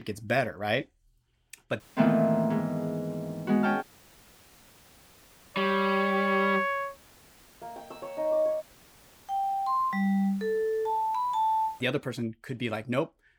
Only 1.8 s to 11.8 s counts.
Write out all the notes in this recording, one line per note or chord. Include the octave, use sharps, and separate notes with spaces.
A#2 D#3 E3 A3 B3 C4
G#2
G#3 B3 F#4
C#4 C#5 G5 A5 F6
G3 C#5
A#3
G5
E6
C#5
D#4
D6
C#5
G5
C6
G3
A4
A5
B5
A5